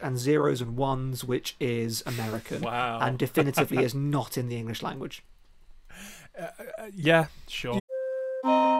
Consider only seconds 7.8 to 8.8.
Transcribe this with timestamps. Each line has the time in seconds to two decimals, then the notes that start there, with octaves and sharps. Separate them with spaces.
7.90 C5
8.44 C4 D#5 A#5